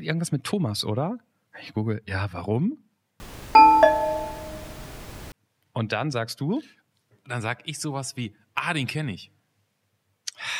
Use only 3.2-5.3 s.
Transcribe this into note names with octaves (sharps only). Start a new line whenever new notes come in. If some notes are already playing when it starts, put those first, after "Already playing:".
D#4 A#4 A5
D#5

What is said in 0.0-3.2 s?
Irgendwas mit Thomas, oder? Ich google, ja, warum?